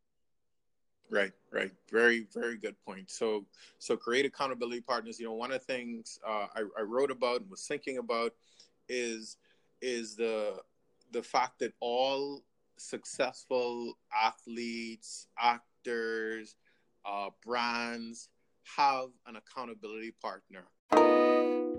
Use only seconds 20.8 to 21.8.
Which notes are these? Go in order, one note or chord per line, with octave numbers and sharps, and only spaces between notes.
A3 B3 D#4 F4 A#4 D#5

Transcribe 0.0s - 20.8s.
Right, right. Very, very good point. So, so create accountability partners. You know, one of the things uh, I, I wrote about and was thinking about is is the the fact that all successful athletes, actors, uh, brands have an accountability partner.